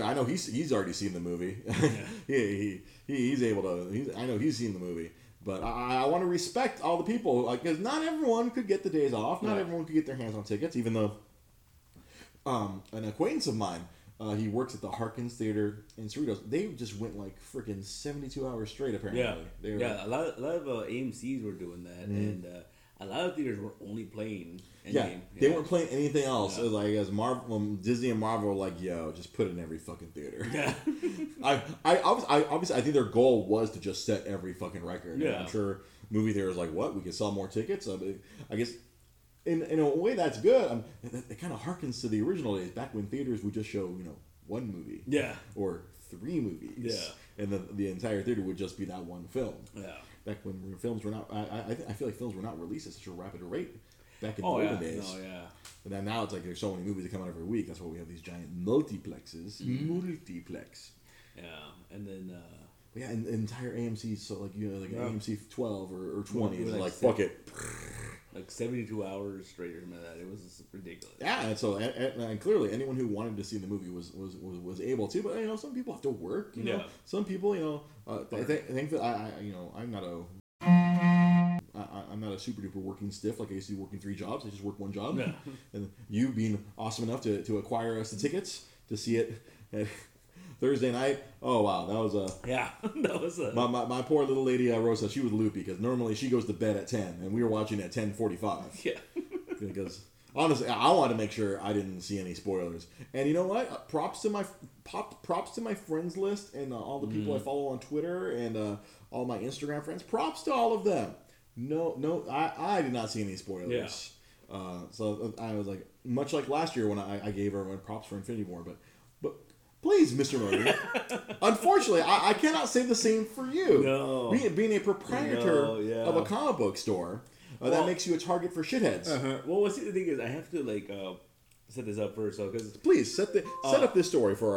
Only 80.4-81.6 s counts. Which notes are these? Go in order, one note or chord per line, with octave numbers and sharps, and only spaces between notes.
F3
F3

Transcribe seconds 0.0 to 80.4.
I know he's he's already seen the movie. he, he, he he's able to. He's, I know he's seen the movie. But I, I want to respect all the people, like, because not everyone could get the days off. Not Yeah. everyone could get their hands on tickets, even though um, an acquaintance of mine. Uh, he works at the Harkins Theater in Cerritos. They just went like freaking seventy-two hours straight. Apparently, Yeah. They were, yeah. A lot, of, a lot of uh, AMC's were doing that, and uh, a lot of theaters were only playing. yeah. Endgame. They weren't playing anything else. Yeah. It was like as Marvel, um, Disney and Marvel were like, "Yo, just put it in every fucking theater." Yeah. I, I, obviously, I, obviously, I think their goal was to just set every fucking record. And Yeah. I'm sure movie theaters like, what? We can sell more tickets. I, mean, I guess, in, in a way, that's good. Um, it, it kind of harkens to the original days, back when theaters would just show, you know, one movie. Yeah. Or three movies. Yeah. And then the entire theater would just be that one film. Yeah. Back when films were not, I, I, I feel like films were not released at such a rapid rate back in Oh, the yeah. olden days. No, yeah. But then now it's like there's so many movies that come out every week. That's why we have these giant multiplexes. Mm-hmm. Multiplex. Yeah. And then, uh, Yeah, and, and entire AMC, so like you know, like Yeah. an AMC twelve or, or twenty, It was like like fuck it. like 72 hours straight or something like that. It was ridiculous. Yeah, and so and, and, clearly anyone who wanted to see the movie was, was, was, was able to, but you know some people have to work. You know, Yeah. some people you know. Uh, I think I think that I, I you know I'm not a